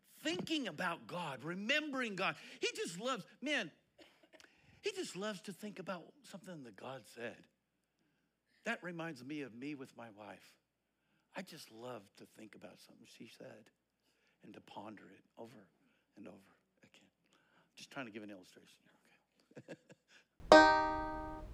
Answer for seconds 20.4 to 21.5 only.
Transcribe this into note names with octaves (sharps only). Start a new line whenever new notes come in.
D#4 G4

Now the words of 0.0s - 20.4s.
thinking about God, remembering God. He just loves, man, he just loves to think about something that God said. That reminds me of me with my wife. I just love to think about something she said and to ponder it over and over again. Just trying to give an illustration here, okay?